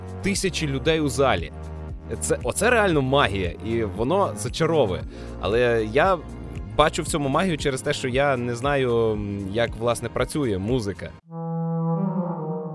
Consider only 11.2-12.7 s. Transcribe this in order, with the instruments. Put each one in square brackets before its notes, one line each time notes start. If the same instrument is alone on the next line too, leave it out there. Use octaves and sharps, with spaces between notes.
[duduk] E3
G3
F#3
F3
E3
D#3